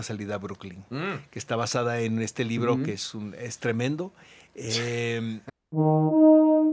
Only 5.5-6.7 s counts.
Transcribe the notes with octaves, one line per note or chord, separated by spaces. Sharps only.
D#3
D#4